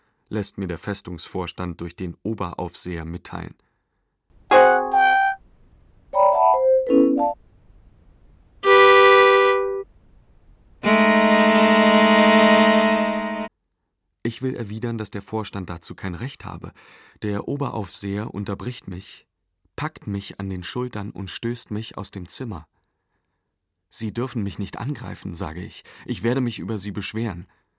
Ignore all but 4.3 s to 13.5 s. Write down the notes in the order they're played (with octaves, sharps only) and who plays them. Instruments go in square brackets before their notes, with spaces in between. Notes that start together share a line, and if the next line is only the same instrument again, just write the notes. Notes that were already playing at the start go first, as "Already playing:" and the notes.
[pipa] C4 F#4 G#4 [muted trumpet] F#5
[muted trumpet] G5
[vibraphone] C#5 D5 G5 A#5 B5
E5 F#5 A5 B5
C5
B3 C#4 E4 A4 B4
D5 F5 A5
[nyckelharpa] G4 B4
[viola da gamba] G#3 A3 D#4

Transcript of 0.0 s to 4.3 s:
lässt mir der Festungsvorstand durch den Oberaufseher mitteilen.